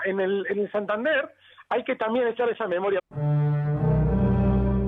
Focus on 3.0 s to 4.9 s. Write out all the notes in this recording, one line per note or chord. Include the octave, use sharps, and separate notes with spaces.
D3
B1 D#3 A3
B1 F#2 G3